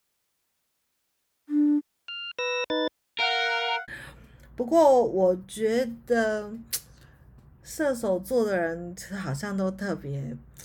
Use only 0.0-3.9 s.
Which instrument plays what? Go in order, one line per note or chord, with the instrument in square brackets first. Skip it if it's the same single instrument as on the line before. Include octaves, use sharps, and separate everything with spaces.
[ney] D4
[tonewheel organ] F6
B4 E6 A#6
D#4 B4 A6
[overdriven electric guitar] A#4 [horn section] F5 F#5